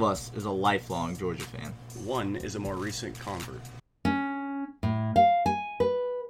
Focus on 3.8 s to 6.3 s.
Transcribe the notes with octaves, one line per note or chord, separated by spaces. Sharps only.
C#4
A2
F5
G#5
B4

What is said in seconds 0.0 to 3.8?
us is a lifelong Georgia fan. One is a more recent convert.